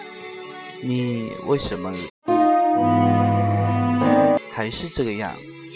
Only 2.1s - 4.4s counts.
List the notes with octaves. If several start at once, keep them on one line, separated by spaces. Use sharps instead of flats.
D#4 F4
G#2 E3 B3
B3
D#3 C4 D5